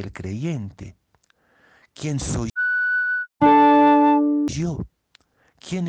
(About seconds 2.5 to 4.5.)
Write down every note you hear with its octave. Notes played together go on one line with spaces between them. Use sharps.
F#6
D4 A4 A5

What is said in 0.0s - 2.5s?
el creyente, quién soy